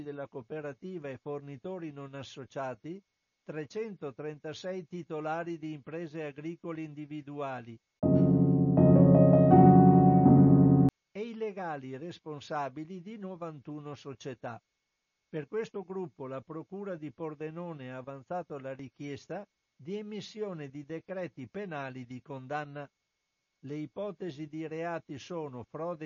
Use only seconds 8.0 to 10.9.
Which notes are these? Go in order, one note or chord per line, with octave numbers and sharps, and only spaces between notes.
F2 C#3 F#3 D#5
F2 C#3 F#3 D#5
C#5
D#5
D#5
F2 C#3 F#3 F#4 F#5
F2 C#3 F#3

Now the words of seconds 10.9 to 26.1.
e i legali responsabili di 91 società. Per questo gruppo la Procura di Pordenone ha avanzato la richiesta di emissione di decreti penali di condanna. Le ipotesi di reati sono frode